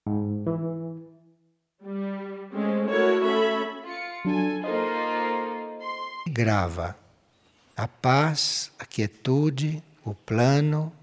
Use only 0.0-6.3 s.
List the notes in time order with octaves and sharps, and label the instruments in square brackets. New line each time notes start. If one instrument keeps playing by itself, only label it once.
[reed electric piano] G#2
E3
[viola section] G3
G#3 A3 C4 C#4
A3 E4 F#4 A4 A#4 C#5
A3 C#4 A4 E5 B5
[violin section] F4 C#7
[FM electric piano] F#3 D4 [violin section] A4 G#5
[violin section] A#3 D#4 F4 [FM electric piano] A4 C5 D#5
[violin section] C6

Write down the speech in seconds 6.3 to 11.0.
grava a paz, a quietude, o plano,